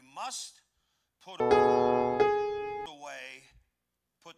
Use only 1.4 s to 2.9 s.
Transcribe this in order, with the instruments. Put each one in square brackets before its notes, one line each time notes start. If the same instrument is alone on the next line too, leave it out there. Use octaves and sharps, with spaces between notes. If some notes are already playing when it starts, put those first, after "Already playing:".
Already playing: [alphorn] B2 [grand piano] A4
[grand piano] G#4
G#4